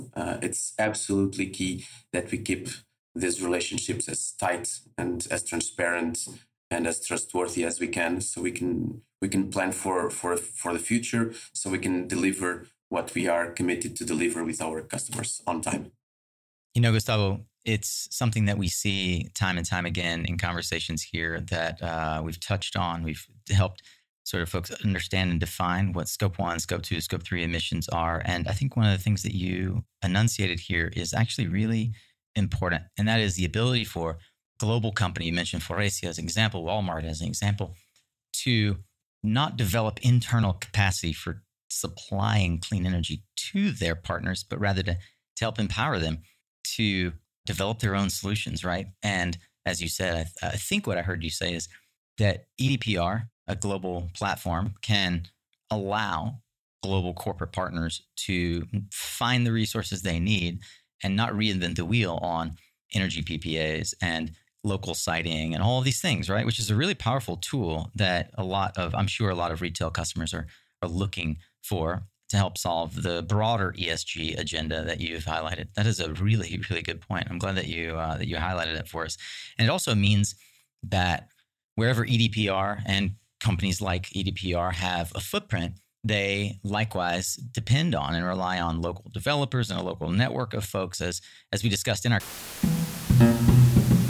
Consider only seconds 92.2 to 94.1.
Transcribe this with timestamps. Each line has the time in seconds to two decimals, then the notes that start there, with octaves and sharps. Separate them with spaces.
92.63 E3
93.10 B2
93.20 A#2
93.48 B2
93.76 C3
93.91 F3